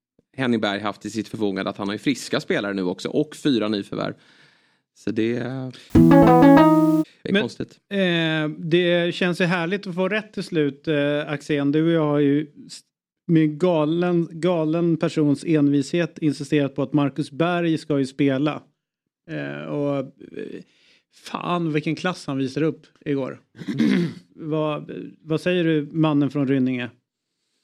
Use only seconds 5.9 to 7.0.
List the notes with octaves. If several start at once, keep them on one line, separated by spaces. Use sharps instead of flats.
E3 B3
C#4
A3
B3
C#4
D#4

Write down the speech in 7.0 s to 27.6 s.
Men- konstigt. Eh, det känns ju härligt att få rätt till slut eh, Axén. Du och jag har ju med galen, galen persons envishet insisterat på att Marcus Berg ska ju spela. Eh, och eh, fan vilken klass han visade upp igår. vad, vad säger du mannen från Rynninge?